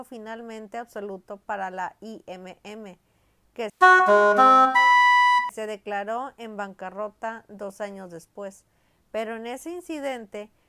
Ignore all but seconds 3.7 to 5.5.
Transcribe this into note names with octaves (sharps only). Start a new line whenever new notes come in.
F#4
G#3
C4
B5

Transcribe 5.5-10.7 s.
se declaró en bancarrota dos años después. Pero en ese incidente